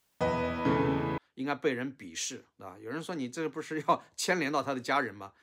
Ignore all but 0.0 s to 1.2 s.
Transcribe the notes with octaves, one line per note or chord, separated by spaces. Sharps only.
E2 B4 D#5
C#3 E3 A3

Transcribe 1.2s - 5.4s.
应该被人鄙视啊！有人说你这不是要 牵连到他的家人吗？